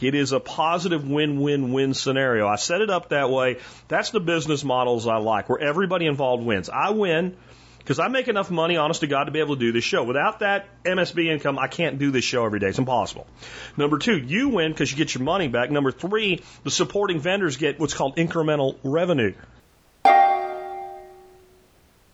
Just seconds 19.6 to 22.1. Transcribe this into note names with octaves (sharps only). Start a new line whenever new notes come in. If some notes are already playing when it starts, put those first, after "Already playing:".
F#4 D#5 F5 G5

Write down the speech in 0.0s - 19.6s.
It is a positive win-win-win scenario. I set it up that way. That's the business models I like, where everybody involved wins. I win because I make enough money, honest to God, to be able to do this show. Without that MSB income, I can't do this show every day. It's impossible. Number two, you win because you get your money back. Number three, the supporting vendors get what's called incremental revenue.